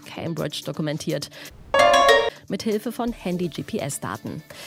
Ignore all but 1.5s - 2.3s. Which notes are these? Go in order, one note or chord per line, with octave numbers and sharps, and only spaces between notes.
C#5
F4 D5
C#5
A#4